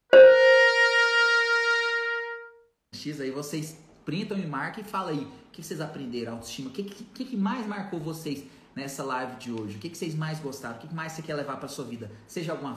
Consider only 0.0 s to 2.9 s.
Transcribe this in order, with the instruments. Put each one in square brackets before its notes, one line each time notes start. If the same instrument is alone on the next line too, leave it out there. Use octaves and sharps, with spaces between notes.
[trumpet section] A#4 [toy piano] C5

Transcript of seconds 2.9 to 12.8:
X aí. Vocês printam, me marcam e fala aí. O que, que vocês aprenderam? Autoestima. O que, que, que mais marcou vocês nessa live de hoje? O que, que vocês mais gostaram? O que, que mais você quer levar para sua vida? Seja alguma